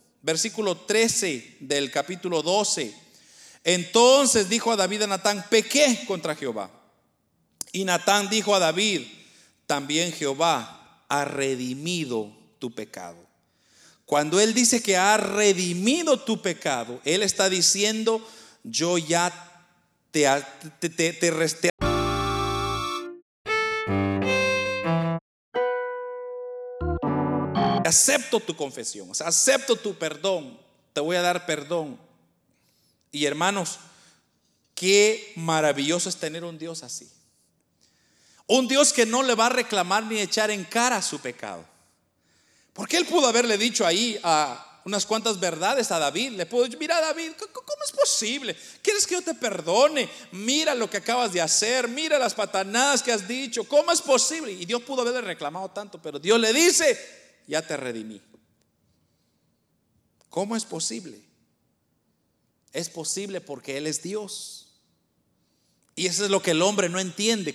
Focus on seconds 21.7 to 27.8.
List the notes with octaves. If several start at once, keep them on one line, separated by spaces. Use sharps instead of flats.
A1 D4 F4 G4 C#6 D6 E6
A4
G2
C5
E3
B4 F#5 G6
D#2 F4
F#2 D3 B3 D4
C3 F3 G3 G#4 G5 C#6